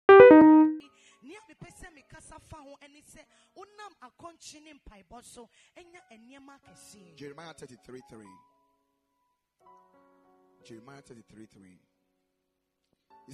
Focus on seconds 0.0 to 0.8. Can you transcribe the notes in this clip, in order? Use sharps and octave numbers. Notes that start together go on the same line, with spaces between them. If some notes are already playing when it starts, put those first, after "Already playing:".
G4
B4
D#4
D#4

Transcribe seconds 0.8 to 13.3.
yi nea mepɛ sɛ mekasa fa ho ɛne sɛ wonam akɔnkye ne mpaebɔ so ɛnya nneɛma akɛseɛ Jeremiah 33 3. Jeremiah 33 3. He